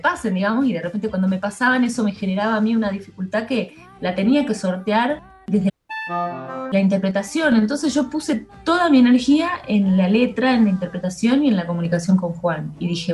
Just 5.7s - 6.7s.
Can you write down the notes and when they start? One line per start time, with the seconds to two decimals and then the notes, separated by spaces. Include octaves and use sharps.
5.90 A5
6.09 F3
6.30 C3
6.48 C4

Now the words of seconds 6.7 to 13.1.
la interpretación. Entonces yo puse toda mi energía en la letra, en la interpretación y en la comunicación con Juan. Y dije,